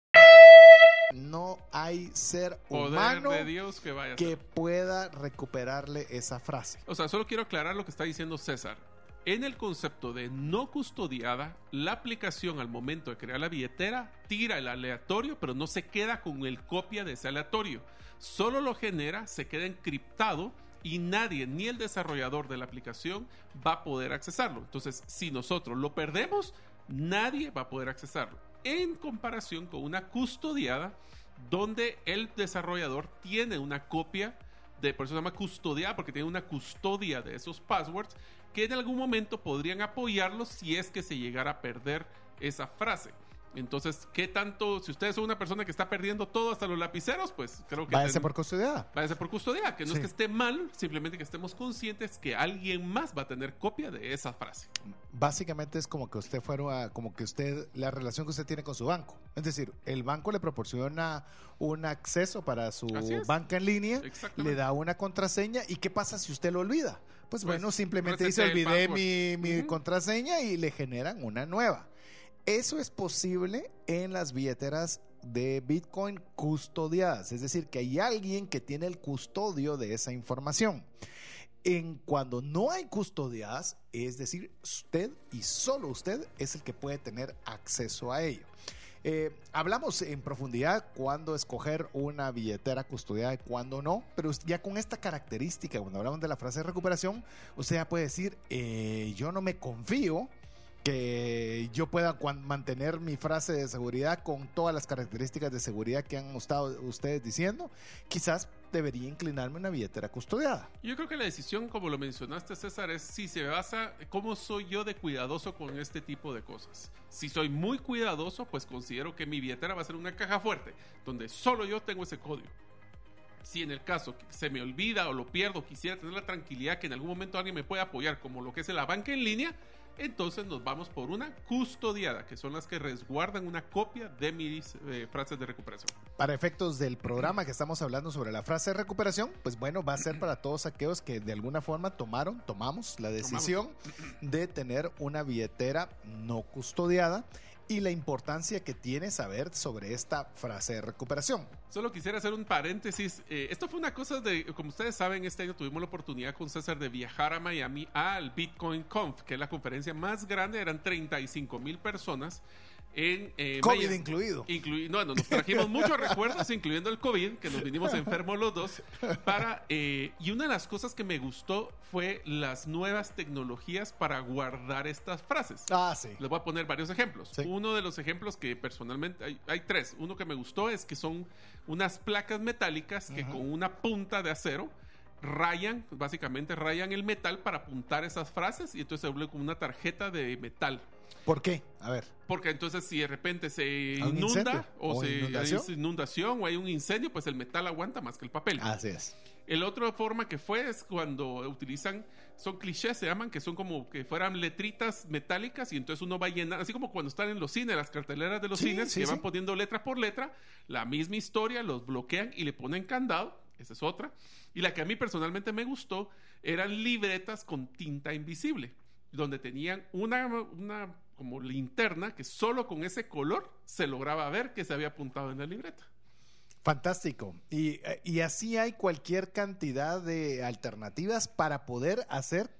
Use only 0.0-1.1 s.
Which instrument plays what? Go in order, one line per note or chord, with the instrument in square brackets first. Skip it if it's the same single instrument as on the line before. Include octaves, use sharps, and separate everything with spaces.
[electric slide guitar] E5